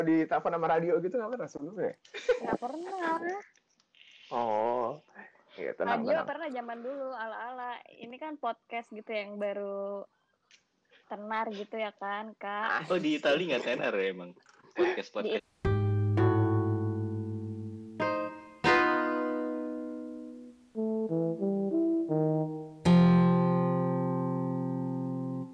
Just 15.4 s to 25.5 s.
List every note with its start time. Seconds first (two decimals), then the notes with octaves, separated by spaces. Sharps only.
15.65 G#2 G4
16.17 A2 F#4
18.00 D#4 C5
18.64 B3 D#4 F4 B4
20.76 A3
21.10 E3
21.40 G3
21.71 E4
22.09 D#3
22.85 C3 F3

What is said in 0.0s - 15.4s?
di telepon sama radio gitu nggak pernah sebelumnya. Gak pernah. Oh, iya tenang Radio tenang. pernah zaman dulu, ala-ala. Ini kan podcast gitu yang baru tenar gitu ya kan, Kak. Oh, di Itali nggak tenar ya emang. Podcast Di podcast